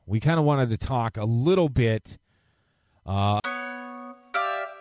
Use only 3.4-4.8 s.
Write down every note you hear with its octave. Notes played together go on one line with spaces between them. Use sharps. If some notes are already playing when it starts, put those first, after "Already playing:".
B3 C#5
G4 D5 E5 F5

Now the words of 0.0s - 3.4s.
we kind of wanted to talk a little bit uh,